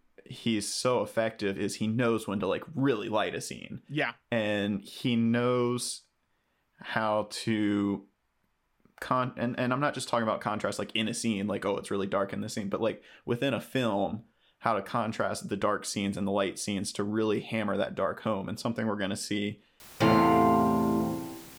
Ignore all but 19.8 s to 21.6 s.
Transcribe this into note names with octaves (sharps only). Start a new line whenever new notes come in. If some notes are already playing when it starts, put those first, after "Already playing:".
E2 A2 C3 G3 F5